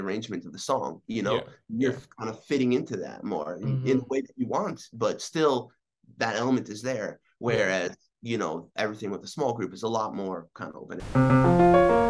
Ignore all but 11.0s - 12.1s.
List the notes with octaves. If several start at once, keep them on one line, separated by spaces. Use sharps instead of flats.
C3
C3
F3
F4
C#5
A#3